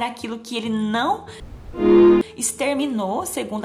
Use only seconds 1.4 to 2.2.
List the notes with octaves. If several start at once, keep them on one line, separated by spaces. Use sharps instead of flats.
G#3 B3 D#4 F4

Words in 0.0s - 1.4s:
aquilo que ele não